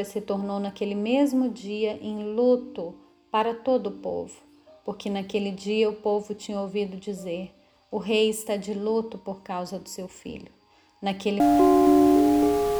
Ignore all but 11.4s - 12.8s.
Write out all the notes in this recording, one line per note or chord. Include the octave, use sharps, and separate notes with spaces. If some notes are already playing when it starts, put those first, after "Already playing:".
Already playing: D4 F5
F#4
D4
G#4
G#4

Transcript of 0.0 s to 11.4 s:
se tornou naquele mesmo dia em luto para todo o povo, porque naquele dia o povo tinha ouvido dizer: O rei está de luto por causa do seu filho. Naquele